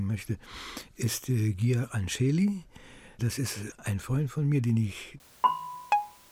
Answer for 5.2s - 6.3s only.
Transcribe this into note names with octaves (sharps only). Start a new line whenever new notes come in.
B5 C6
G#5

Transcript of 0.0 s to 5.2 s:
möchte, ist äh, Gia Anceli. Das ist ein Freund von mir, den ich,